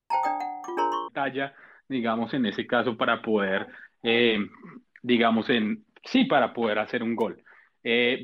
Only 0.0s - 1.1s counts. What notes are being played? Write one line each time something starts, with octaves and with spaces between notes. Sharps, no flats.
C5 G5 A5 A#5
D4 D5 G5 D#6
F#5
F4 D6
D4 G#4 A#4 C#5 A#5 C6
C6 C#6